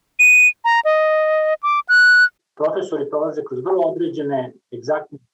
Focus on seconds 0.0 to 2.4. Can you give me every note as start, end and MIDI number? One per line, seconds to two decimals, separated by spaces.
0.19 0.47 99
0.65 0.80 82
0.85 1.54 75
1.63 1.80 86
1.89 2.24 90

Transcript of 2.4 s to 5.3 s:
profesori prolaze kroz vrlo određene egzaktne